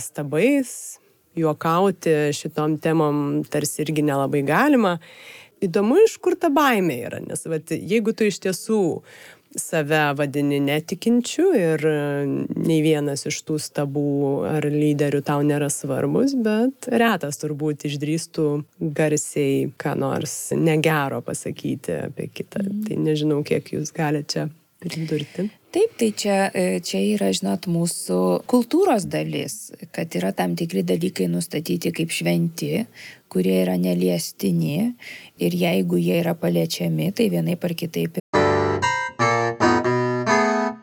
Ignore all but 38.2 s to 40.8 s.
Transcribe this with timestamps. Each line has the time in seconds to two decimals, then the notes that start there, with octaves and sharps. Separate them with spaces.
38.34 D2 G2 D3 B5
38.82 C5 A#5 B5
39.19 A#2 A#3 A4
39.60 A1 F2 B3 D#4 B4
39.85 B2
40.27 A3 B3 G#4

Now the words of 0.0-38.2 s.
stabais, juokauti šitom temom tarsi irgi nelabai galima. Įdomu, iš kur ta baimė yra, nes vat, jeigu tu iš tiesų save vadini netikinčiu ir nei vienas iš tų stabų ar lyderių tau nėra svarbus, bet retas turbūt išdrįstų garsiai ką nors negero pasakyti apie kitą. Mm. Tai nežinau, kiek jūs galite čia pridurti. Taip, tai čia, e, čia yra, žinot, mūsų kultūros dalis, kad yra tam tikri dalykai nustatyti kaip šventi, kurie yra neliestini ir jeigu jie yra paliečiami, tai vienai par kitaip